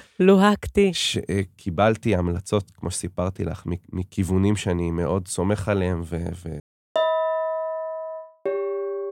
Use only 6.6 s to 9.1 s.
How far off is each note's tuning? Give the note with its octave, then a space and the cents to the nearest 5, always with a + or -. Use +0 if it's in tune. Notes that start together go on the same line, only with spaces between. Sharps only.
D#5 +45 B5 +0
G4 +20 C#5 +35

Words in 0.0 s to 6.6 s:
לוהקתי. קיבלתי המלצות, כמו שסיפרתי לך, מכיוונים שאני מאוד סומך עליהם,